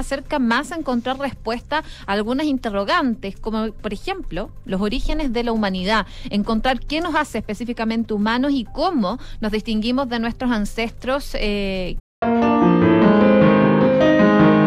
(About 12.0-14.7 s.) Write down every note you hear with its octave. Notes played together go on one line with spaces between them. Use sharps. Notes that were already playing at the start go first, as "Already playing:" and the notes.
A#3
D4
F3
A2
G#3
C4
D#3
C3
C4
D#4
G#3
D#3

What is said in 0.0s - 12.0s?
acerca más a encontrar respuesta a algunas interrogantes, como por ejemplo los orígenes de la humanidad, encontrar qué nos hace específicamente humanos y cómo nos distinguimos de nuestros ancestros, eh,